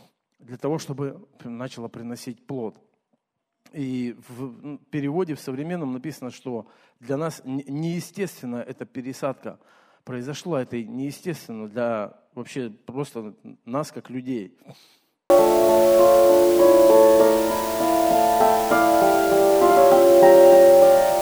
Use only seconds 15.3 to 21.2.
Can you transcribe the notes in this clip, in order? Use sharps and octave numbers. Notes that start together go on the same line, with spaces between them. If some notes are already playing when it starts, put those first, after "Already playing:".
Already playing: D4 F4 C#5 E5 G5 A5
A3
A3
F4
D4
E4 C#5 E5
A3 A4 C#5
A3 A#4 D5
E4
E4 D5 F5
A3 F5 A5
A3 E5 G5
E4 D5 F5
G3
G3
F4 E5
F5
C#5 E5
C#4 E5 G5
G3 G5 A#5
G3 E5 G5
F4 D5 F5